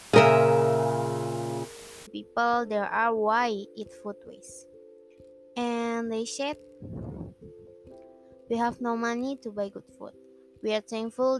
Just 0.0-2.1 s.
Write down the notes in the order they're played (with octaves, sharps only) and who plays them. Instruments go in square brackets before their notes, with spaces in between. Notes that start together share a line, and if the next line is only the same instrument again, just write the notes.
[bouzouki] A#2 C#3 E5 [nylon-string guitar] G#4 A#4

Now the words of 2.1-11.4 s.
people there are why eat food waste. And they said, We have no money to buy good food. We are thankful